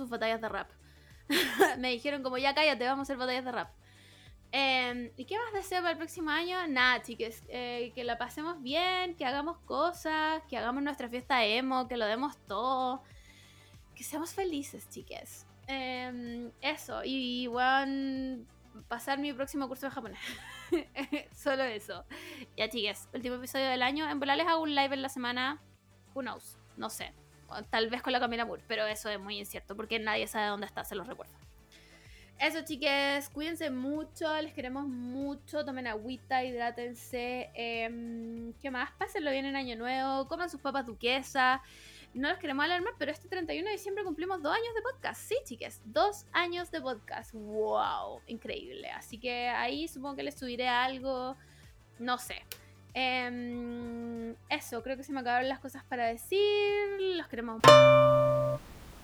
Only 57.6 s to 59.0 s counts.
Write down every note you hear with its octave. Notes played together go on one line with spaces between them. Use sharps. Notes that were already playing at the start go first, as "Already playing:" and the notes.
C3 D5